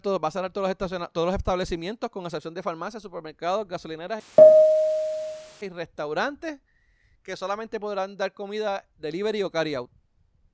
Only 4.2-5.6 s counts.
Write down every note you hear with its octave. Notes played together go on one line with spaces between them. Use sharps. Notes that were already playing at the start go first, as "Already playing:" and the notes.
D#5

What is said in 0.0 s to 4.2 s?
todo, va a cerrar todos los estaciona- todos los establecimientos, con excepción de farmacias, supermercados, gasolineras